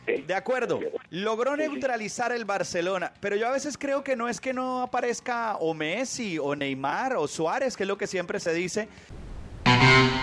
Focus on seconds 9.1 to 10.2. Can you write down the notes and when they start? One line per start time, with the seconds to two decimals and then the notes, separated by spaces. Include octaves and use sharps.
9.67 B2
9.82 C3